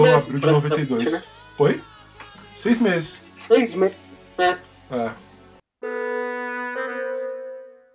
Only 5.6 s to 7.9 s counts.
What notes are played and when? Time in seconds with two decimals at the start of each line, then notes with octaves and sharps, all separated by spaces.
5.83 B3 A4 B4
6.75 C4 A#4 C5
6.87 B3